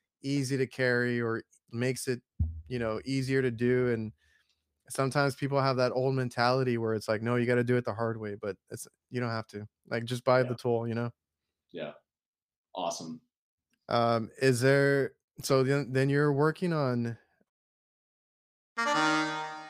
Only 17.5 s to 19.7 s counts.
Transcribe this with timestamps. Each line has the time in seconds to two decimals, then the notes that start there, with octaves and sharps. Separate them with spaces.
18.78 A#3
18.86 D4
18.94 D#3